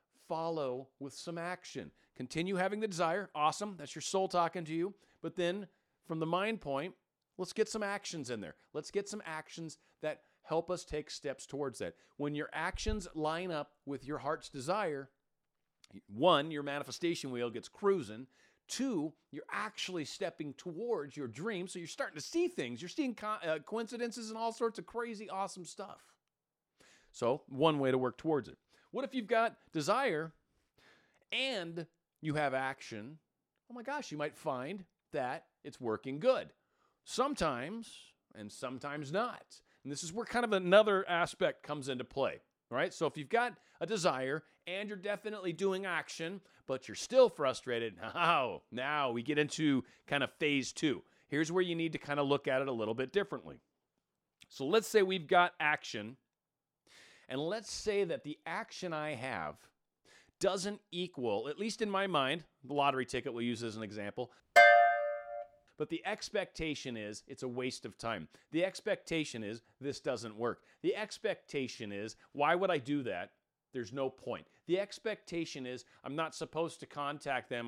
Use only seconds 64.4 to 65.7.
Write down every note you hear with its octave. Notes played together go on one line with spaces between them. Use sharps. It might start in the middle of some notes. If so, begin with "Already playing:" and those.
D5 F5 D#6 G6